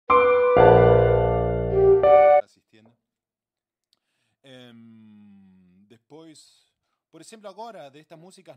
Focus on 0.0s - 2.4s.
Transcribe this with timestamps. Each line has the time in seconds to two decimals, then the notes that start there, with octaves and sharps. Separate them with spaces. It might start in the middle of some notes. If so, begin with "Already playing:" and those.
0.10 B4 C6 D6
0.57 A#1 F5 F#5 A5
1.72 G4
2.03 D5 F#5